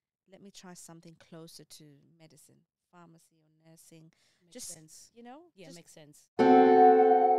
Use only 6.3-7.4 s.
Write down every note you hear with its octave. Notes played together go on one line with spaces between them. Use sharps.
C4 F#4 A4 F#5